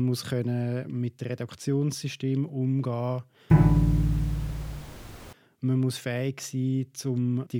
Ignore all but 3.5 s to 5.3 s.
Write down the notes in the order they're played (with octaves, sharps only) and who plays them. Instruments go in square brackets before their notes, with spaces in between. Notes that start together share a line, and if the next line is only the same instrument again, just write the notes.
[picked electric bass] A1 D3 E3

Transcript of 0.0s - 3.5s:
muss können mit Redaktionssystemen umgehen.